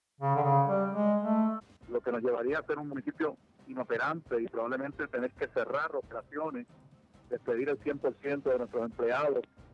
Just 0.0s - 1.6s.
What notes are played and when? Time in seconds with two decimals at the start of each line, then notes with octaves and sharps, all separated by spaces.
0.21 C#3
0.36 D3
0.44 C#3
0.67 G3
0.92 G#3
1.23 A3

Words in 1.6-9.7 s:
lo que nos llevaría a ser un municipio inoperante y probablemente tener que cerrar operaciones, despedir el 100% de nuestros empleados.